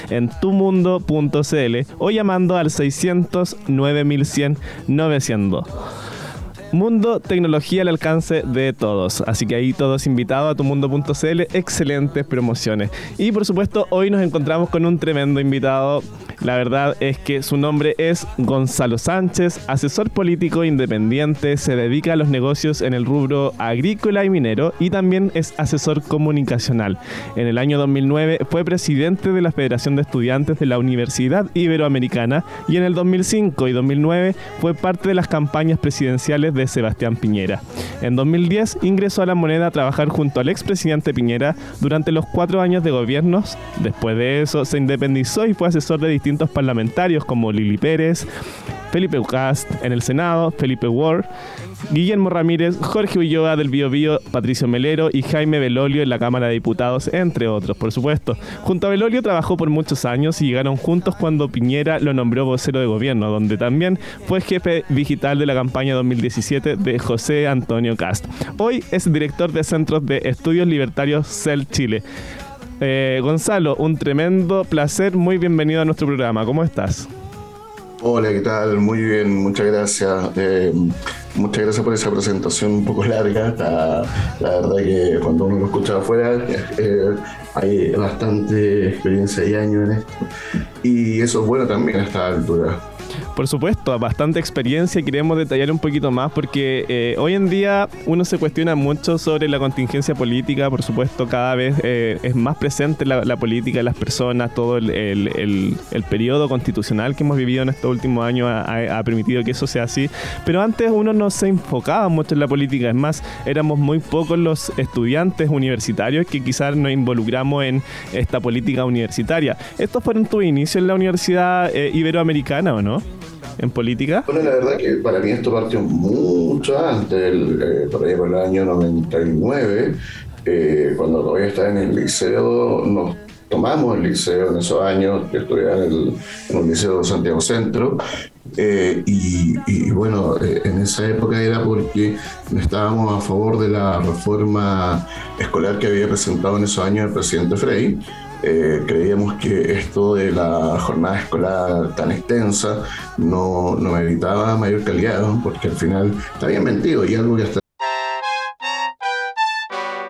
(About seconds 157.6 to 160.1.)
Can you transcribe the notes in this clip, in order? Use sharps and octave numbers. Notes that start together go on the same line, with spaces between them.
G4 C5 E5 A5 A#5
C5 G#5
C4 C#5 A5 A#5
B4 G5
A5
G3 B3 F#4 G4 B4 C#5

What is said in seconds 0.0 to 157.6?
en tumundo.cl o llamando al 600 9100 900. Mundo, tecnología al alcance de todos. Así que ahí todos invitados a tumundo.cl. Excelentes promociones. Y por supuesto, hoy nos encontramos con un tremendo invitado. La verdad es que su nombre es Gonzalo Sánchez, asesor político independiente, se dedica a los negocios en el rubro agrícola y minero y también es asesor comunicacional. En el año 2009 fue presidente de la Federación de Estudiantes de la Universidad Iberoamericana y en el 2005 y 2009 fue parte de las campañas presidenciales de Sebastián Piñera. En 2010 ingresó a la moneda a trabajar junto al expresidente Piñera durante los cuatro años de gobiernos. Después de eso se independizó y fue asesor de distintos parlamentarios como Lili Pérez, Felipe Ucast en el Senado, Felipe Ward, Guillermo Ramírez, Jorge Ulloa del Bio, Bio Patricio Melero y Jaime Belolio en la Cámara de Diputados, entre otros, por supuesto. Junto a Belolio trabajó por muchos años y llegaron juntos cuando Piñera lo nombró vocero de gobierno, donde también fue jefe digital de la campaña 2017 de José Antonio Cast. Hoy es director de Centros de Estudios Libertarios CEL Chile. Eh, Gonzalo, un tremendo placer, muy bienvenido a nuestro programa. ¿Cómo estás? Hola, ¿qué tal? Muy bien, muchas gracias. Eh, muchas gracias por esa presentación un poco larga. La, verdad que cuando uno lo escucha afuera eh, hay bastante experiencia y años en esto. Y eso es bueno también a esta altura. Por supuesto, bastante experiencia queremos detallar un poquito más porque eh, hoy en día uno se cuestiona mucho sobre la contingencia política, por supuesto, cada vez eh, es más presente la, política, las personas, todo el, el, periodo constitucional que hemos vivido en estos últimos años ha, permitido que eso sea así, pero antes uno no se enfocaba mucho en la política, es más, éramos muy pocos los estudiantes universitarios que quizás nos involucramos en esta política universitaria. ¿Estos fueron tus inicios en la Universidad eh, Iberoamericana o no? En política? Bueno, la verdad que para mí esto partió mucho antes, eh, por ahí por el año 99, eh, cuando todavía estaba en el liceo, nos tomamos el liceo en esos años, que estudiaba en, el, liceo de Santiago Centro, eh, y, y, bueno, en esa época era porque estábamos a favor de la reforma escolar que había presentado en esos años el presidente Frey. Eh, creíamos que esto de la jornada escolar tan extensa no, no evitaba mayor calidad, porque al final está bien mentido y algo que hasta